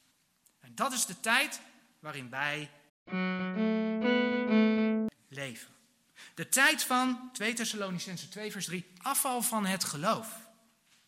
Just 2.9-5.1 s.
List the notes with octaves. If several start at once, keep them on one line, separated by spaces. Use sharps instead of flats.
F#3
A3
B3
A3